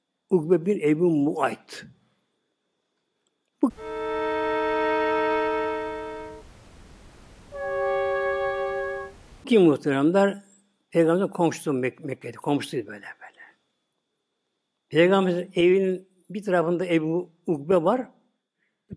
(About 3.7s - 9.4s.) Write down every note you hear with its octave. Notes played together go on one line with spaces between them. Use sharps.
D#4 A4
G4 C#5